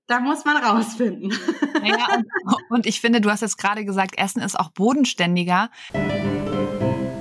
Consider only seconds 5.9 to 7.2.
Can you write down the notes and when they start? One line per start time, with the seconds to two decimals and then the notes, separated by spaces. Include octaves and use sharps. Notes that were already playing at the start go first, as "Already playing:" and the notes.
5.94 D2 D3 G3 E5
6.09 D5
6.23 D2 D3 G3
6.46 A4
6.51 D2 D3 G3 C5
6.80 D2 C3 G3 E4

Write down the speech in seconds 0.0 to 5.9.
da muss man rausfinden. Ja, und, und ich finde, du hast jetzt gerade gesagt, Essen ist auch bodenständiger.